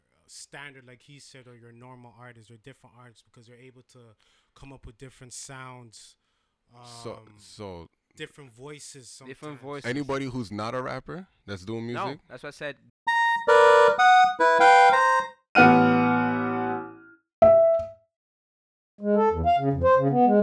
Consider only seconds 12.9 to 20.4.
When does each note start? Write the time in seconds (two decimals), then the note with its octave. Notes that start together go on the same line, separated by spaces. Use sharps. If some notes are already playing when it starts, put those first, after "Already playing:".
13.07 A#5
13.48 A#4 B4 D5
13.99 F#5 D#6
14.40 E4 B4
14.60 B4 F5 G5
14.92 C5 A#5
15.55 A1 B3 F#5 F6 D#7
17.42 E5
19.01 G#3
19.16 A4
19.31 E2
19.46 F5
19.58 C#3
19.73 F2
19.84 C5
19.98 C#3
20.11 B3
20.26 G#3